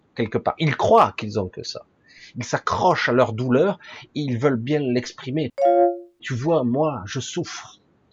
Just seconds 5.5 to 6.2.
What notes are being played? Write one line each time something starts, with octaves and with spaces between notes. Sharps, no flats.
F4 C#5 F5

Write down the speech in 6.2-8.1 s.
Tu vois, moi, je souffre.